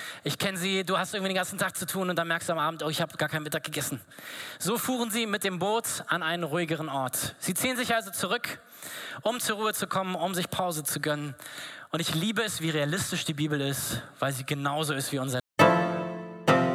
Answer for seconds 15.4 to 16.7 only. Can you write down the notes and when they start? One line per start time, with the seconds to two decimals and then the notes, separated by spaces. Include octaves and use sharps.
15.59 F3 A3 E4 A4
16.48 C3 F3 C4 G4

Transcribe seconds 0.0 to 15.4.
Ich kenne sie, du hast irgendwie den ganzen Tag zu tun und dann merkst du am Abend, oh, ich habe gar keinen Mittag gegessen. So fuhren sie mit dem Boot an einen ruhigeren Ort. Sie ziehen sich also zurück, um zur Ruhe zu kommen, um sich Pause zu gönnen. Und ich liebe es, wie realistisch die Bibel ist, weil sie genauso ist wie unser